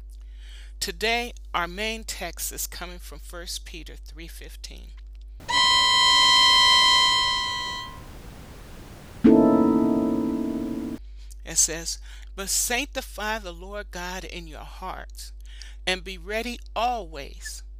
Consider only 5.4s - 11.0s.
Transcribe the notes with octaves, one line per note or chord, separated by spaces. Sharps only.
B5 C6
A#3 B3 C#4 D#4 E4 A4